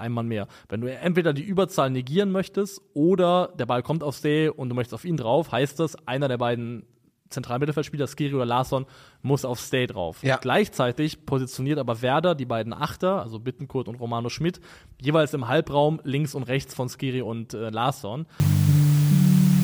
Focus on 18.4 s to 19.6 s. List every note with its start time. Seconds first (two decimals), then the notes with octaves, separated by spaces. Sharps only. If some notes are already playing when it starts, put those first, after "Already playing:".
Already playing: G2 D3
18.68 D3
19.11 F#3